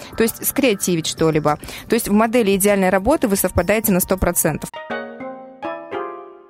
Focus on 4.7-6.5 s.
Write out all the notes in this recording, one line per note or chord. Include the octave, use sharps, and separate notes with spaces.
D#5 A#5
A#3 G#4 C#5 D#5 F#5
C4
E4 D5 G#5
F4 G4 G#4 C5